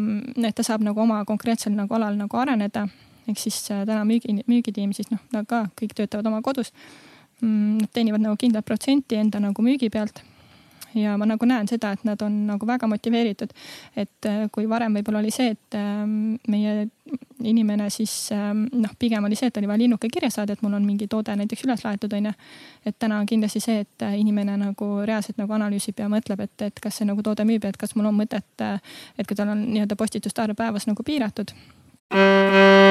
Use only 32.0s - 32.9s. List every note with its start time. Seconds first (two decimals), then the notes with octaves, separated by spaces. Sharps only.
32.13 G3
32.52 G3